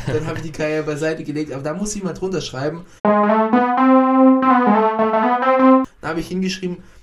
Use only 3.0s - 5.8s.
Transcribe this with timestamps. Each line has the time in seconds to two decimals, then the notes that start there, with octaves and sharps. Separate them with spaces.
3.05 G#3
3.23 G#3
3.29 A3
3.53 B3
3.77 C4
4.42 C4
4.50 B3
4.67 G#3
4.75 A3
4.99 A3
5.13 A3
5.23 B3
5.42 C4
5.59 C4